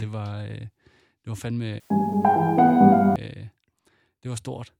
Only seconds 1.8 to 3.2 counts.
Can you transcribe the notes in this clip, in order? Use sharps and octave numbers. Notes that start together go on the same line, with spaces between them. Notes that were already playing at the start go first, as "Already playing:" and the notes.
G2 G#5
G#3
G5
E3
B3 F#5
G2
F5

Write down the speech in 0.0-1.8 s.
det, var, øh, det var fandme...